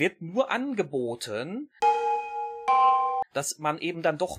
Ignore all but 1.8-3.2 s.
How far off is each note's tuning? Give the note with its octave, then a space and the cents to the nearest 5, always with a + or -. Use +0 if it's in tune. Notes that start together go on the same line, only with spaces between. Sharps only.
A#4 +0 G#5 +10
B4 +0 G5 -10 C6 +0